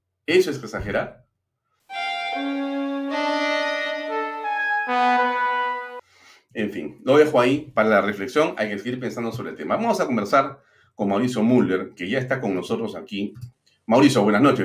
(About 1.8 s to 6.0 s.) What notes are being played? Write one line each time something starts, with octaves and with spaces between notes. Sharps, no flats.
F5 G5
C#4
D4 D#5
A4
G#5
B3
B4